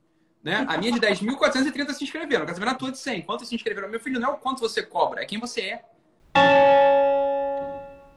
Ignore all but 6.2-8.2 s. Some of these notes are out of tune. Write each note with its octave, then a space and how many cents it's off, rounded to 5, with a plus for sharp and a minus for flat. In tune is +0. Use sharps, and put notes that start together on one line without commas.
C#4 +5 A5 +0